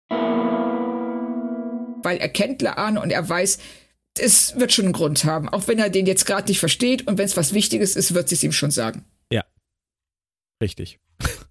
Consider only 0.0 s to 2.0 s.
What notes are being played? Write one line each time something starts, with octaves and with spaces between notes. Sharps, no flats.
A#3 B3 E4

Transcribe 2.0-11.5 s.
weil er kennt Laan und er weiß, es wird schon einen Grund haben, auch wenn er den jetzt gerade nicht versteht und wenn es was Wichtiges ist, wird sie es ihm schon sagen. Ja, richtig.